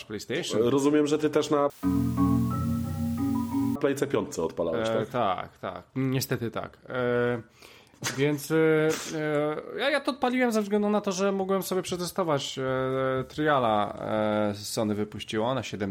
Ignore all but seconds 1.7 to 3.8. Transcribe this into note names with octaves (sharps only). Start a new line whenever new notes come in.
E2 B2 F#3 A#3 C#4 D#6
E2 B2 F#3 A#3 C#4 C#6
F#2 D#3 A#3 E6
F#2 D#3 A#3
A#2 A#3 C#4 D#6
B5
A#2 A#3 C#4 A#5